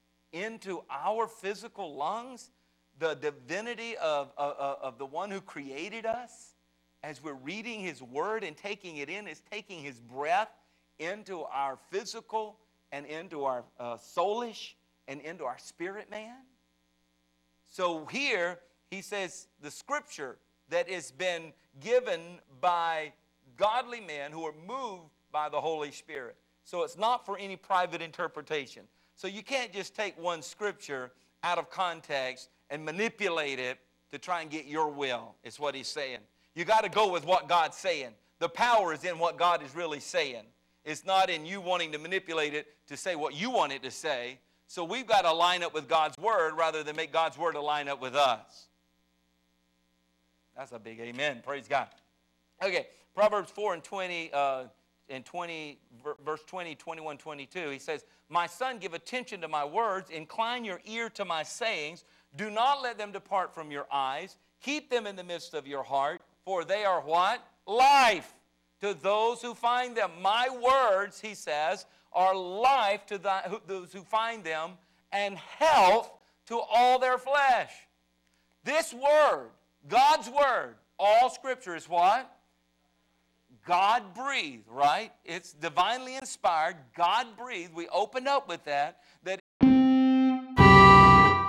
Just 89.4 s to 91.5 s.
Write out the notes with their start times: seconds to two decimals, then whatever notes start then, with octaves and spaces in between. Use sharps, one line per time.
89.63 C4
90.58 C#2 F#2 C3 G4 B5